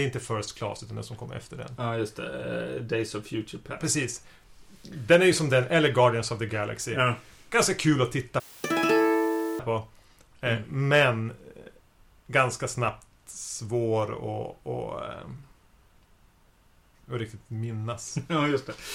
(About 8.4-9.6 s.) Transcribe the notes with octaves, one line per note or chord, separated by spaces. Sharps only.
D5
E4
G#5
E4
A4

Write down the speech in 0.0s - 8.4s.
är inte First Class utan den som kom efter den. Ja, just det. Eh, Days of Future Past. Precis. Den är ju som den, eller Guardians of the Galaxy. Ja. Ganska kul att titta